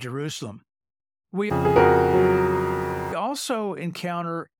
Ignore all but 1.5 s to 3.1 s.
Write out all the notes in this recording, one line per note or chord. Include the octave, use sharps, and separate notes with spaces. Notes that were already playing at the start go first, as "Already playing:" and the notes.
Already playing: F2 C#3 G#4
G#4
F2 F#4 A#4
F#3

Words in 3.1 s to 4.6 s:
also encounter